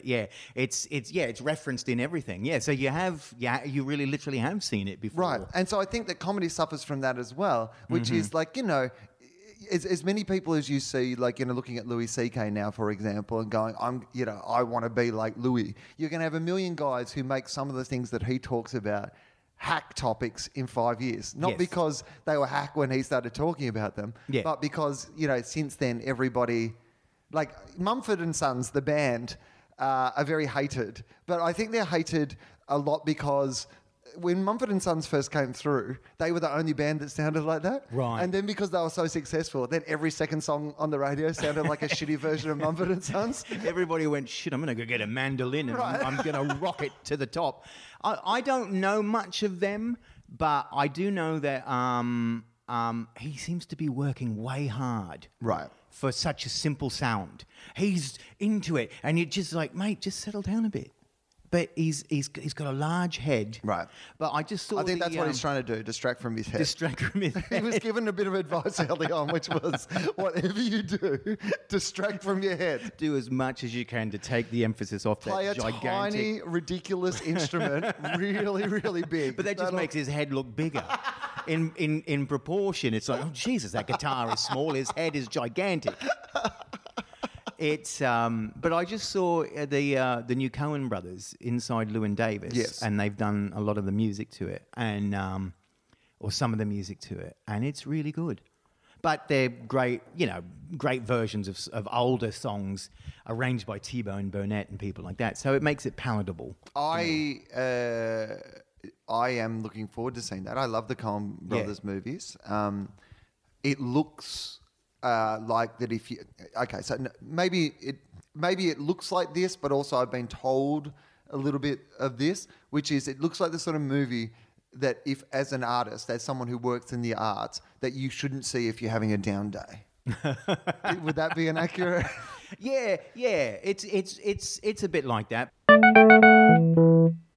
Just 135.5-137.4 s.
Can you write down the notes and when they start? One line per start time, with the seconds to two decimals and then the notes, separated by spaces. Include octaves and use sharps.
135.69 A3 D5
135.83 F#5
135.95 A3 G5
136.10 F#5
136.22 A3 F#5
136.49 E3
136.77 E3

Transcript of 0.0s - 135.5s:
Yeah, it's it's yeah, it's referenced in everything. Yeah, so you have yeah, you really literally have seen it before. Right. And so I think that comedy suffers from that as well, which Mm-hmm. is like, you know, as, as many people as you see, like, you know, looking at Louis C.K. now, for example, and going, I'm, you know, I want to be like Louis, you're going to have a million guys who make some of the things that he talks about hack topics in five years. Not Yes. because they were hack when he started talking about them, Yeah. but because, you know, since then, everybody, like Mumford and Sons, the band, uh, are very hated. But I think they're hated a lot because when Mumford and Sons first came through, they were the only band that sounded like that. Right. And then because they were so successful, then every second song on the radio sounded like a shitty version of Mumford and Sons. Everybody went, shit, I'm going to go get a mandolin and Right. I'm, I'm going to rock it to the top. I, I don't know much of them, but I do know that um, um, he seems to be working way hard. Right. For such a simple sound. He's into it. And you're just like, mate, just settle down a bit. But he's, he's, he's got a large head. Right. But I just saw I think the, that's what um, he's trying to do, distract from his head. distract from his he was given a bit of advice early on, which was whatever you do, distract from your head. do as much as you can to take the emphasis off Play a that gigantic tiny, ridiculous instrument really, really big. But that just That'll- makes his head look bigger. In, in, in proportion, it's like, oh, Jesus, that guitar is small, his head is gigantic. It's, um, but I just saw uh, the uh, the new Coen brothers inside Llewyn Davis, Yes. and they've done a lot of the music to it, and um, or some of the music to it, and it's really good. But they're great, you know, great versions of, of older songs arranged by T-Bone Burnett and people like that. So it makes it palatable. I uh, I am looking forward to seeing that. I love the Coen Brothers movies. Um, it looks uh, like that if you okay, so maybe it maybe it looks like this, but also I've been told a little bit of this, which is it looks like the sort of movie that if as an artist, as someone who works in the arts, that you shouldn't see if you're having a down day. Would that be inaccurate? Yeah, yeah, it's it's it's it's a bit like that.